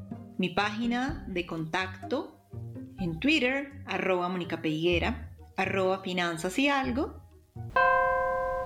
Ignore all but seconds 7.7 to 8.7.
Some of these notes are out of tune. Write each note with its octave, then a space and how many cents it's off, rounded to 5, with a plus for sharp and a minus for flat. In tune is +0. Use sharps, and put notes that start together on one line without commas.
C5 +0 F5 +40 B5 +40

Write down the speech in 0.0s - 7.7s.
mi página de contacto en Twitter, arroba Mónica Peguera, arroba Finanzas y Algo,